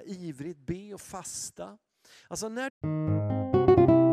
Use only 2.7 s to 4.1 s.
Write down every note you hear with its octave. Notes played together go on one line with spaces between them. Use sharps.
D#3
G#2
C4
C3 F#4
F#4
C3 F4
E4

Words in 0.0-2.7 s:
ivrigt be och fasta. Alltså när